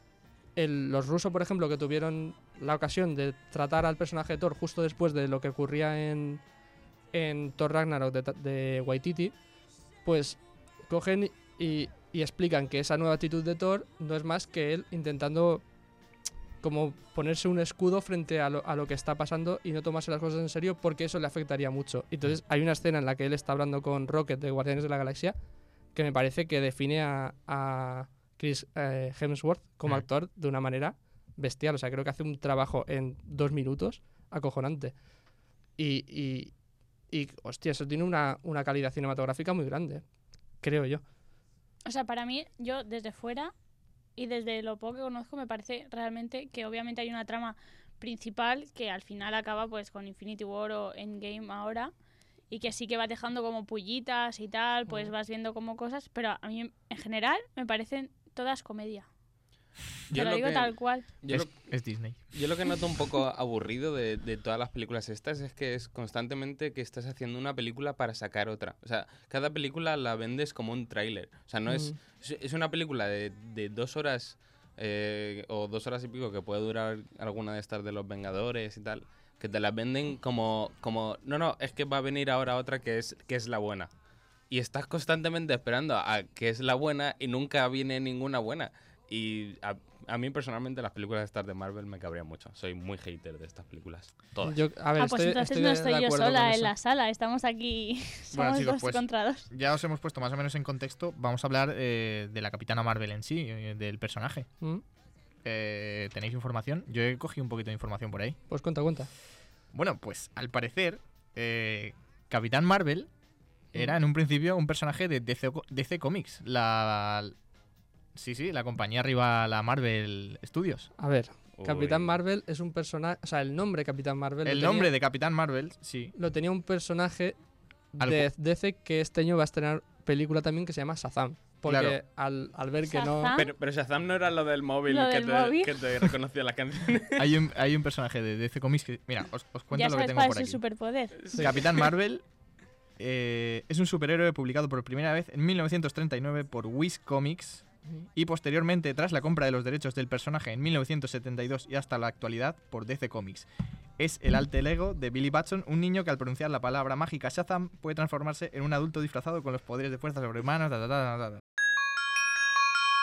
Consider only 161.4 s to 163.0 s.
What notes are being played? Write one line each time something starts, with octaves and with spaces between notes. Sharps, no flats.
G#6
C#6
F6
D#7
G#6
C#6
F6